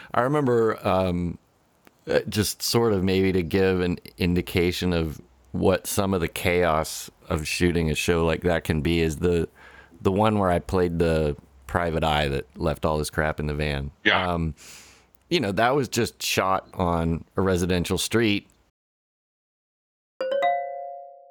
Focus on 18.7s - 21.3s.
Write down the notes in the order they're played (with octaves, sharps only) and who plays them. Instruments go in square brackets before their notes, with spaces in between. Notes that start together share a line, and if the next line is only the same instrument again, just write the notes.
[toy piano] C5
C#5
F5